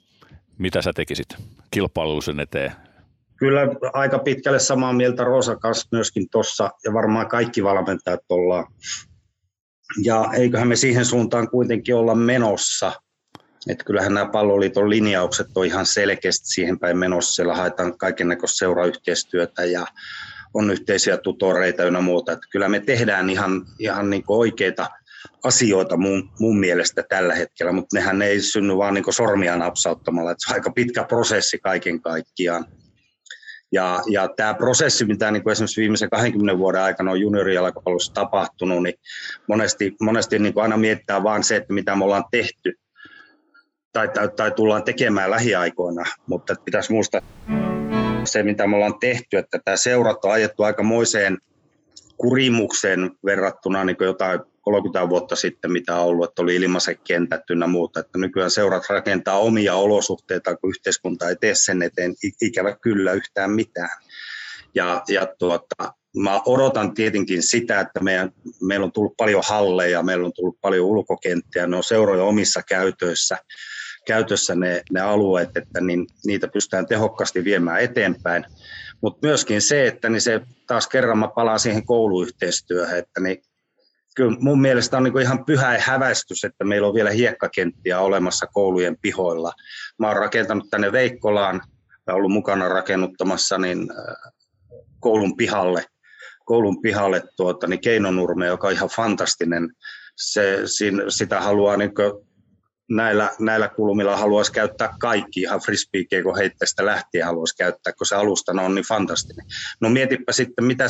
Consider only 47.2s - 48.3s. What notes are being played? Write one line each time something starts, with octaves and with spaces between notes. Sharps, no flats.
F#2 D3 F#3 A3
B1 B2 A3 E4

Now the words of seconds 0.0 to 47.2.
mitä sä tekisit kilpailullisen eteen? Kyllä aika pitkälle samaa mieltä Rosa kanssa myöskin tuossa, ja varmaan kaikki valmentajat ollaan. Ja eiköhän me siihen suuntaan kuitenkin olla menossa. Että kyllähän nämä palloliiton linjaukset on ihan selkeästi siihen päin menossa. Siellä haetaan kaiken näköistä seurayhteistyötä ja on yhteisiä tutoreita ynnä muuta. Että kyllä me tehdään ihan, ihan niin oikeita asioita mun, mun mielestä tällä hetkellä, mutta nehän ei synny vaan niin sormia napsauttamalla, että se on aika pitkä prosessi kaiken kaikkiaan. Ja, ja tämä prosessi, mitä niin kuin esimerkiksi viimeisen 20 vuoden aikana on juniorijalkapallossa tapahtunut, niin monesti, monesti niin kuin aina mietitään vaan se, että mitä me ollaan tehty tai, tai, tai tullaan tekemään lähiaikoina, mutta pitäisi muistaa